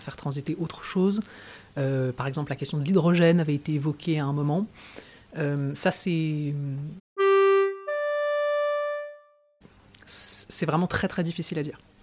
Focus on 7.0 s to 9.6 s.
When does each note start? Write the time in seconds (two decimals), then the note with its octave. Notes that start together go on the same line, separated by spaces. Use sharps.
7.19 G4
7.88 D5